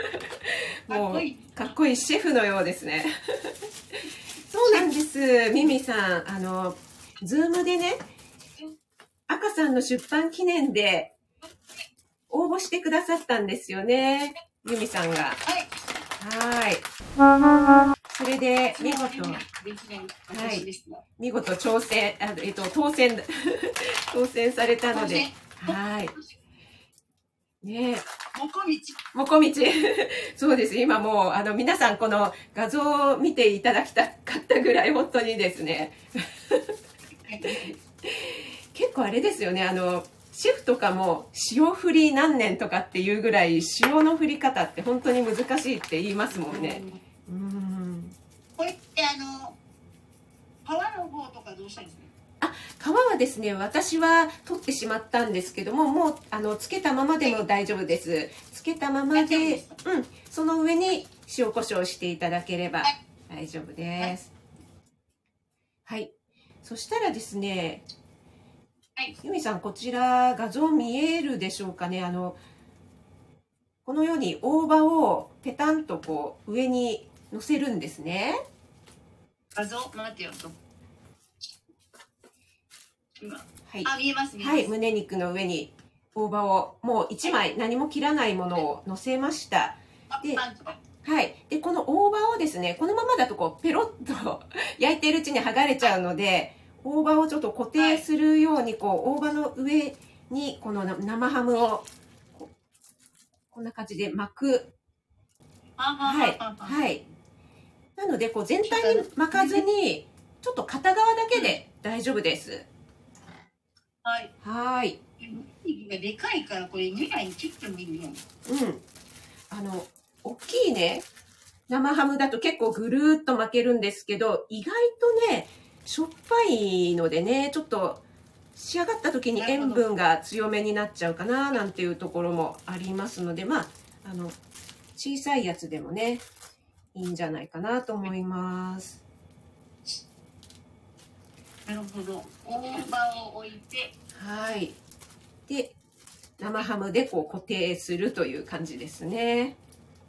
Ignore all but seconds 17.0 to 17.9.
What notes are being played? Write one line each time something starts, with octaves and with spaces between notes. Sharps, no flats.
C#4
D4
C#4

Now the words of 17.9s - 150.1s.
それで、見事、できない見事挑戦、あえっと、当選、当選されたので、はい。ねもこみちもこみち。そうです。今もう、あの、皆さんこの画像を見ていただきたかったぐらい、本当にですね。結構あれですよね。あの、シェフとかも塩振り何年とかっていうぐらい塩の振り方って本当に難しいって言いますもんね。うん。これってあの皮の方とかどうしたんですか？皮はですね、私は取ってしまったんですけども、もう、あの、つけたままでも大丈夫です。つけたままでうん、その上に塩コショウしていただければ大丈夫です。はい。そしたらですね、はいゆみさん、こちら画像見えるでしょうかね？あの、このように大葉をペタンとこう上に乗せるんですね。画像待ってよと今はい。あ見えます見えます、はい、胸肉の上に 大葉をもう1枚何も切らないものを乗せました。ではい。で、この大葉をですね、このままだとこう、ペロッと焼いているうちに剥がれちゃうので、大葉をちょっと固定するように、こう、大葉の上に、このな生ハムを、こうこんな感じで巻く。はい。はい。なので、こう、全体に巻かずに、ちょっと片側だけで大丈夫です。はいはい。でかいからこれ2枚切ってもいいよ うん。あの、大きいね、生ハムだと結構ぐるーっと巻けるんですけど、意外とね、しょっぱいのでね、ちょっと仕上がった時に塩分が強めになっちゃうかな、なんていうところもありますので、まあ、あの、小さいやつでもね、いいんじゃないかなと思います。なるほど大葉を置いてはい。で、生ハムでこう固定するという感じですね。